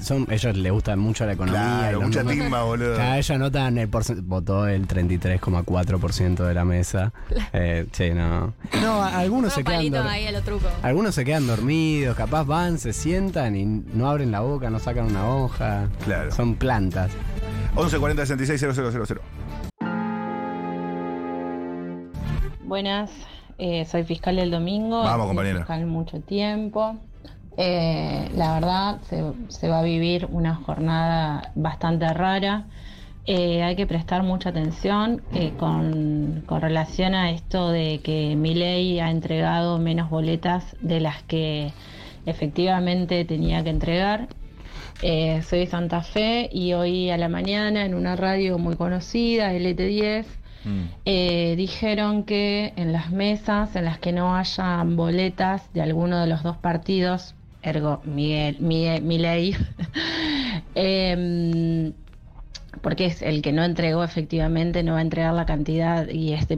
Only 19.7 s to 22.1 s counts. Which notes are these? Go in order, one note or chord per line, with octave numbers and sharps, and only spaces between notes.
A2 F3 G#4 F6
F2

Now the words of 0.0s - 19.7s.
Son, ellos les gusta mucho la economía. Claro, mucha números. timba, boludo. Cada ellos anotan el porcentaje. Votó el 33,4% de la mesa. Eh, sí, no. No, a- algunos se quedan ahí a lo truco. Algunos se quedan dormidos, capaz van, se sientan y no abren la boca, no sacan una hoja. Claro. Son plantas. 11 40 66 000.